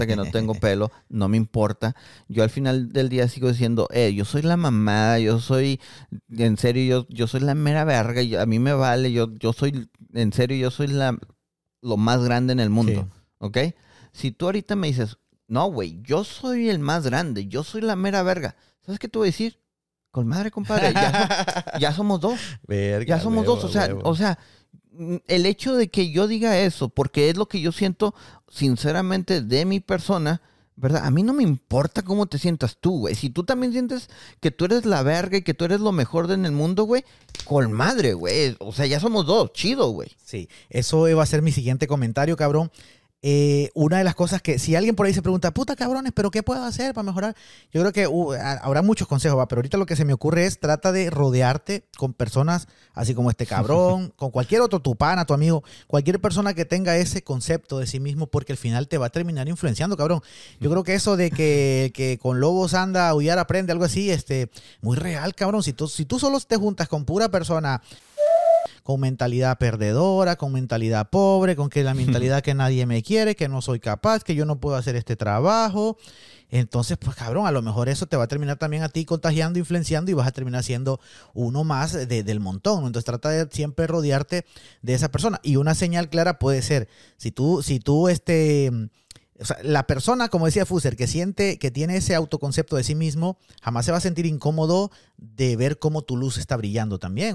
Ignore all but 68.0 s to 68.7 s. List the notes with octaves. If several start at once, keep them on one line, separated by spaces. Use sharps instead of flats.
D5
E5
F5
E5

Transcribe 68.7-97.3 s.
con mentalidad perdedora, con mentalidad pobre, con que la mentalidad que nadie me quiere, que no soy capaz, que yo no puedo hacer este trabajo. Entonces, pues cabrón, a lo mejor eso te va a terminar también a ti contagiando, influenciando y vas a terminar siendo uno más de- del montón. Entonces trata de siempre rodearte de esa persona. Y una señal clara puede ser, si tú, si tú este... O sea, la persona, como decía Fuser, que siente, que tiene ese autoconcepto de sí mismo, jamás se va a sentir incómodo de ver cómo tu luz está brillando también.